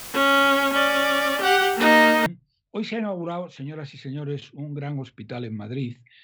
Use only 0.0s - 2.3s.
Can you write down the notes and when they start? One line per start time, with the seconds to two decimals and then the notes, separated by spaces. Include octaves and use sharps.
0.14 C#4
0.72 C#4 D5
1.41 G4 F#5
1.77 A#3 D#4